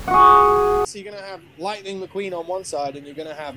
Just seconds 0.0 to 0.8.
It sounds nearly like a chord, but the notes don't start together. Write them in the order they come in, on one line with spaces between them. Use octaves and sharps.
F#5 F#4 G#4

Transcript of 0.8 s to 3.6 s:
So you're going to have Lightning McQueen on one side and you're going to have